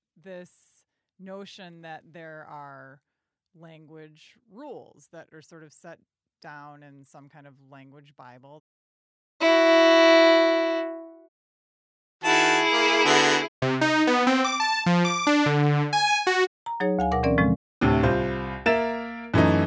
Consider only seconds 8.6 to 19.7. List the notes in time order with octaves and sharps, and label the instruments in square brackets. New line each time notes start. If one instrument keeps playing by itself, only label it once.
[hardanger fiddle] E4 F#4
[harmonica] D#3 F#4 A5 [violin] E4 G#4
[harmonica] A#3
D3 B3 F#4
[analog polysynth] C3
D#4
B3
C4
D6
A5
F3
D6
D4
D3
G#5
F#4
[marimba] A#5
F#3 D#4 G#4 C#5
D2 F5 G#5
B2 A#4 F#5 D6 A#6
E3 C4 C#4 A#4 D5
A2 C#3 F3 G#3 C4
[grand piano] D2 A2 C3
C2 F4 C5
A#3 A#4 E5 A6 E7
F#2 E3 A3 D#4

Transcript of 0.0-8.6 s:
this notion that there are language rules that are sort of set down in some kind of language bible